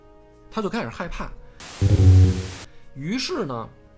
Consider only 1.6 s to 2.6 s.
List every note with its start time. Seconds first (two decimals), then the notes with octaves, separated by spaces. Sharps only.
1.81 G2
1.90 G#2
1.98 F#2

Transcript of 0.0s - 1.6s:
他就开始害怕。